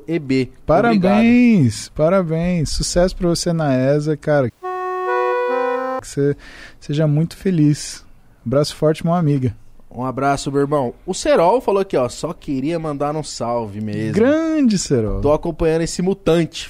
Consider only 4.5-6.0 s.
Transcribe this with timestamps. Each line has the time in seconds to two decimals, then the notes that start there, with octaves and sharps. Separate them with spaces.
4.63 F#4
5.07 B4
5.49 C4